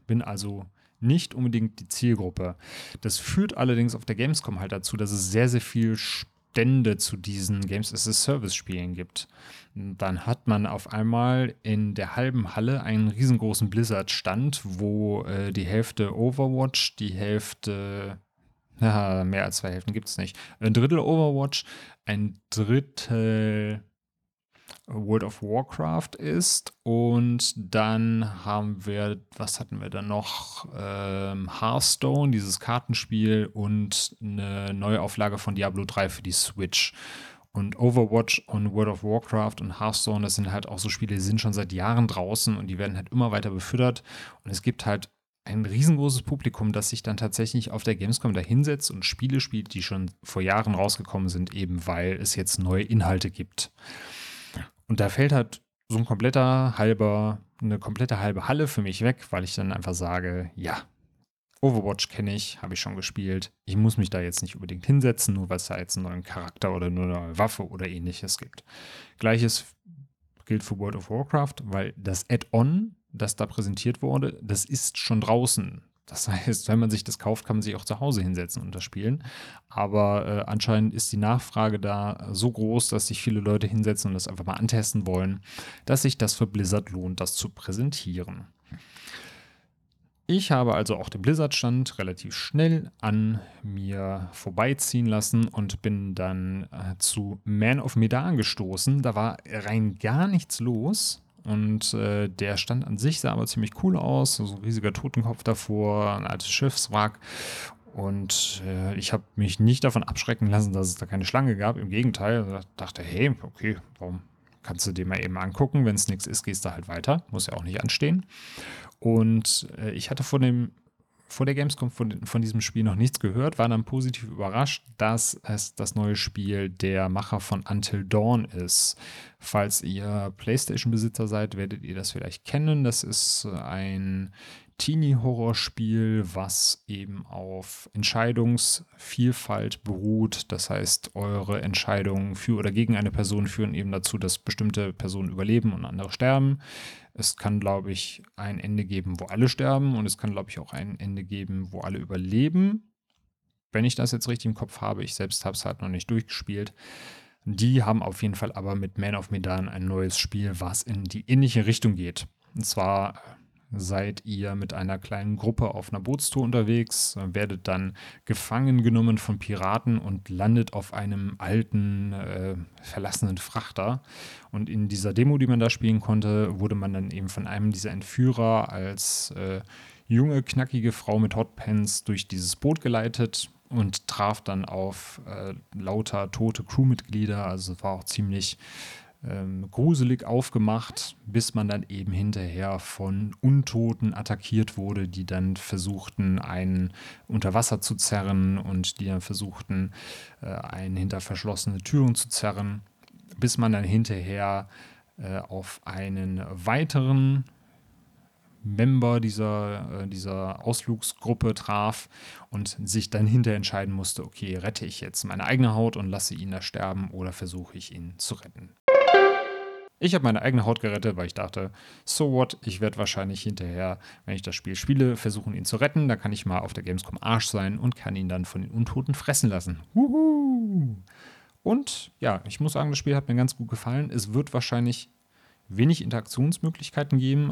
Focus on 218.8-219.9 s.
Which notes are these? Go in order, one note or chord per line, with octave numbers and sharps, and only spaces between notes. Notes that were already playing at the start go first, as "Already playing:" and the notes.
C5
C#5
C5
F5
G4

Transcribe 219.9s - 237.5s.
Ich habe meine eigene Haut gerettet, weil ich dachte, so what, ich werde wahrscheinlich hinterher, wenn ich das Spiel spiele, versuchen ihn zu retten. Da kann ich mal auf der Gamescom Arsch sein und kann ihn dann von den Untoten fressen lassen. Wuhu! Und ja, ich muss sagen, das Spiel hat mir ganz gut gefallen. Es wird wahrscheinlich wenig Interaktionsmöglichkeiten geben.